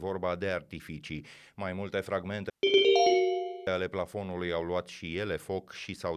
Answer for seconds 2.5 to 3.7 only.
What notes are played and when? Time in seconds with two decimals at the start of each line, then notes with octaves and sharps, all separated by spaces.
2.63 G4
2.74 G4
2.85 A#4
2.96 F5
3.06 F#4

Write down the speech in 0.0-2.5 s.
vorba de artificii. Mai multe fragmente